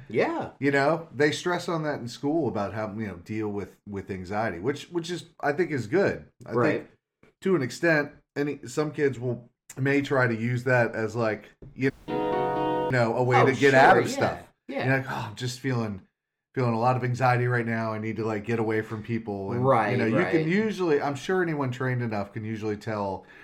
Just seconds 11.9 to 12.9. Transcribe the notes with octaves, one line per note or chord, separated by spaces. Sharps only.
C#3 F#3 B3 D#4
F#4
D#4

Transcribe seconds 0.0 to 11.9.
yeah, You know, they stress on that in school about how you know deal with with anxiety, which which is I think is good. I right. think to an extent, any some kids will may try to use that as like you